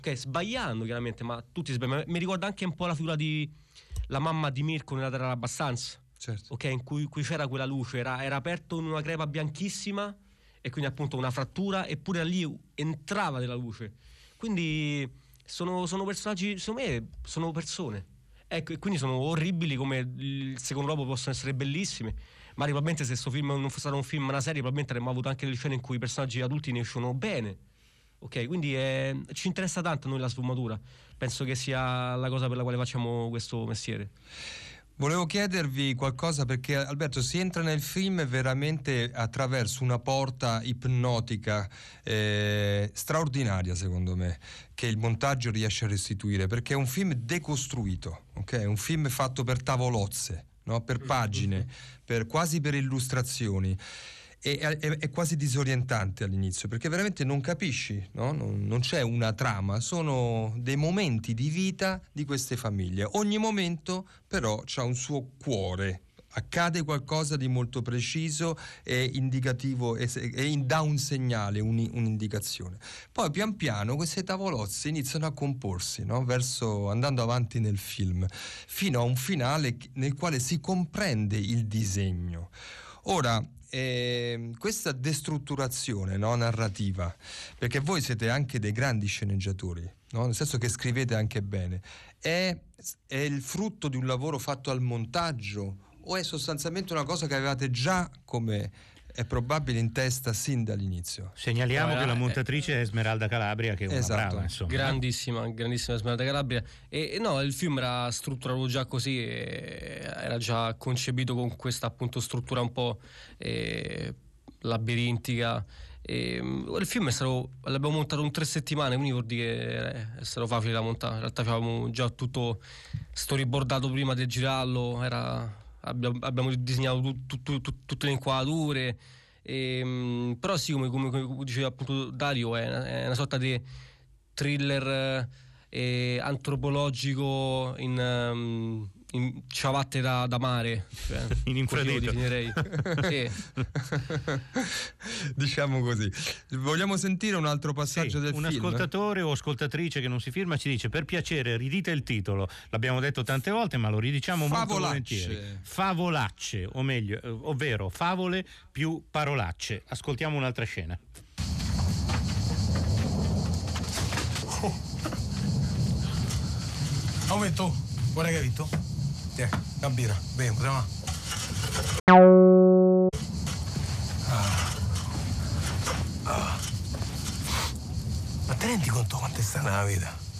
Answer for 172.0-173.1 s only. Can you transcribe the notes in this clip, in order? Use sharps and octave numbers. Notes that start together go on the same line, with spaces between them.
F#3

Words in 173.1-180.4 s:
ah. ah. Ma ti rendi conto quanto è strana la vita?